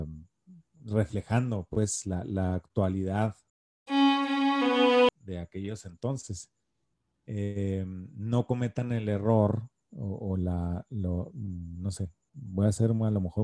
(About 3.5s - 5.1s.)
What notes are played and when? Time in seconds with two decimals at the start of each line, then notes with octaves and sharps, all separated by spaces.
3.90 C#4
4.26 C#4
4.62 B3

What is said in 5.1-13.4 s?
de aquellos entonces. Eh, no cometan el error o, la, no sé, voy a ser a lo mejor